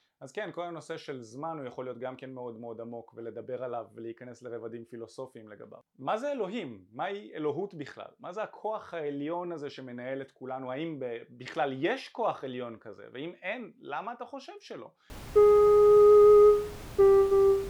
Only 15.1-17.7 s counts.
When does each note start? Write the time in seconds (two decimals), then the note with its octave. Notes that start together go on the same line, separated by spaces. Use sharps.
15.35 G#4
16.98 G4
17.31 G4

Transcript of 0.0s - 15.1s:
אז כן, כל הנושא של זמן הוא יכול להיות גם כן מאוד מאוד עמוק ולדבר עליו ולהיכנס לרבדים פילוסופיים לגביו. מה זה אלוהים? מהי אלוהות בכלל? מה זה הכוח העליון הזה שמנהל את כולנו? האם בכלל יש כוח עליון כזה? ואם אין, למה אתה חושב שלא?